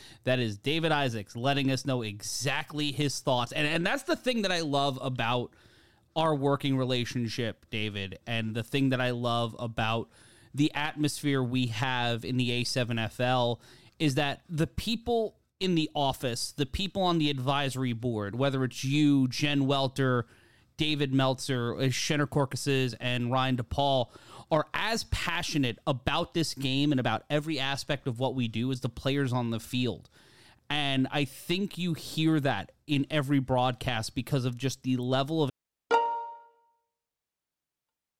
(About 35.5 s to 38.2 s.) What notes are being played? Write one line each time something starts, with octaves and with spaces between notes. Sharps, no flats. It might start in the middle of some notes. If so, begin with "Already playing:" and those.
A#4 D5 A#5